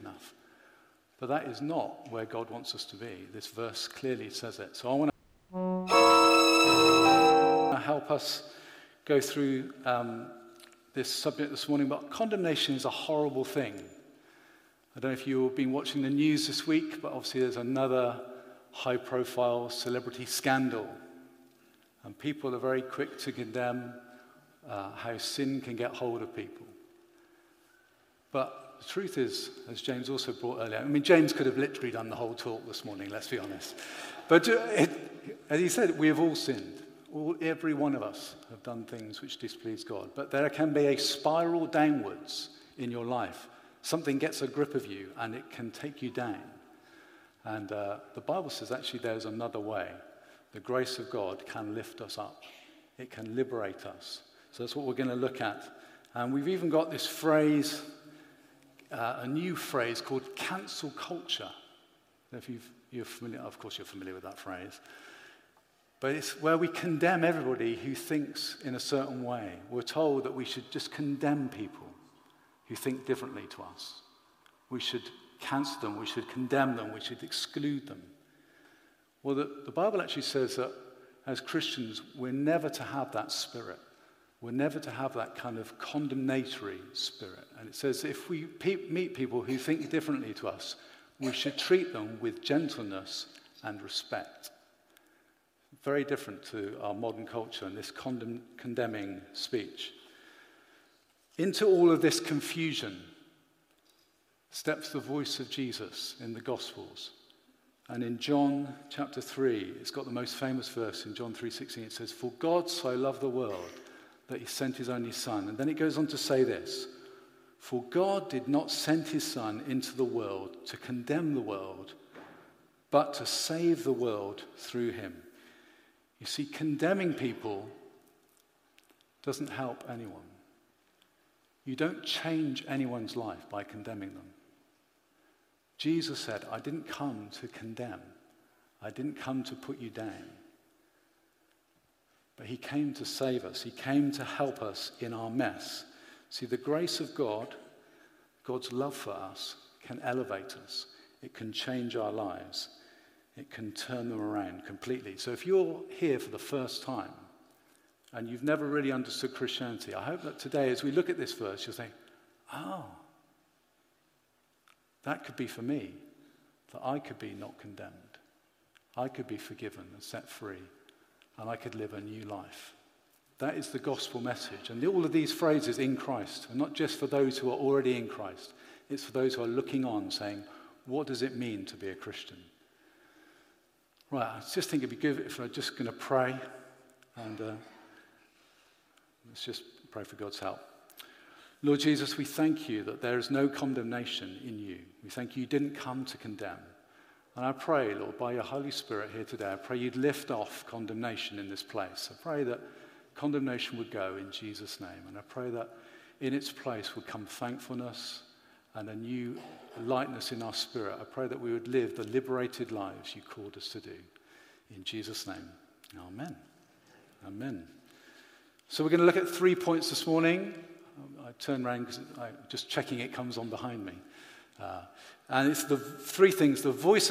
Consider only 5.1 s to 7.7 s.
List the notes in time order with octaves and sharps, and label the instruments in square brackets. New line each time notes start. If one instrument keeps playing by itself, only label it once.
[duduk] F#3
[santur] A#3 C#5 [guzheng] B3 [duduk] E4 [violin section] E6
[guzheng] A2 C3 D#3
[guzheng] E3 A#3 C#4 [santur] G5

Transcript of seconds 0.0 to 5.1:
enough. But that is not where God wants us to be. This verse clearly says it. So I want